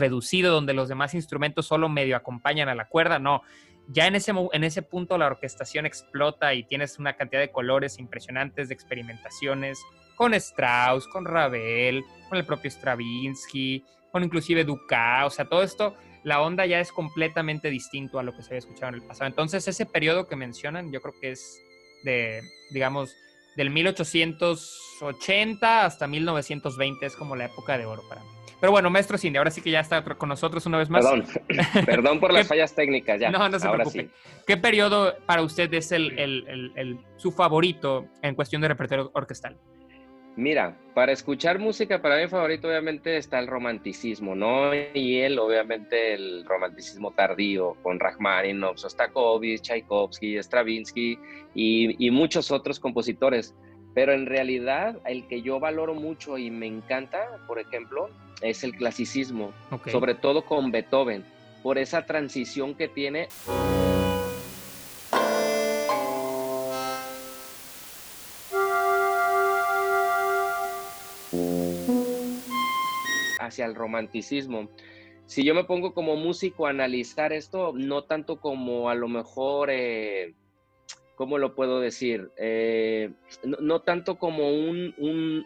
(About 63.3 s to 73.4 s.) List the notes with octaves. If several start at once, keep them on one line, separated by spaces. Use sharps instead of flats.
C2 F#2 C#4 D#4 B4
E3 A3 A#3 D4 B4 C5
C3 C#4 C6
C4
G4 F5
F2
B3
C6
A#6